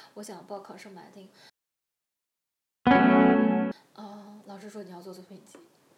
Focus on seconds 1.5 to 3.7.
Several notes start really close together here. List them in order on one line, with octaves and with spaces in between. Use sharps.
B3 C#4 F#3 A3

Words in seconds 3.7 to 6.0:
啊，老师说你要做作品集，